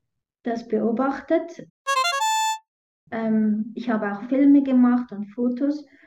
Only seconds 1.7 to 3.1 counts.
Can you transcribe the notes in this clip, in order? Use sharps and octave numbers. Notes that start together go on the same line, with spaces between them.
C#5
C5
F5
C#5
A5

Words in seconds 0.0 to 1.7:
das beobachtet.